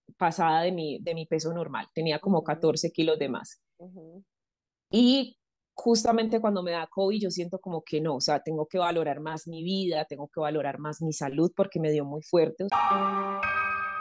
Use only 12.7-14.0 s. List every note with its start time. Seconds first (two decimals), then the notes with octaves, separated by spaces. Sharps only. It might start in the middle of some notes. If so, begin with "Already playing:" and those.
12.72 G5 G#5 A#5 C#6 D6 E6
12.90 G3
13.43 D#6 G6 C#7 D#7